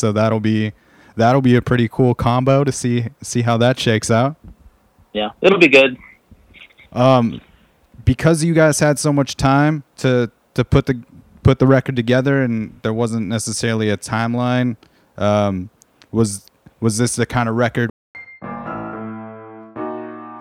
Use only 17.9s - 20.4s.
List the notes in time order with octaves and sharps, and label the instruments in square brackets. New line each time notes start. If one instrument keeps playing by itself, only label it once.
[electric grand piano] C7
G1 A#2 A#4
A1 E4 E6 F6
A2
A#2 D#4 F#4